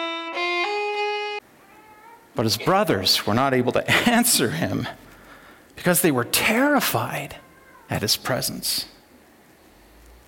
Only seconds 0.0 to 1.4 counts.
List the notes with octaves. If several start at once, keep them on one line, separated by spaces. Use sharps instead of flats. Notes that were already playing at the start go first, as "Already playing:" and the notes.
Already playing: E4
F4
G#4
G#4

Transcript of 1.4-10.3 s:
But his brothers were not able to answer him because they were terrified at his presence.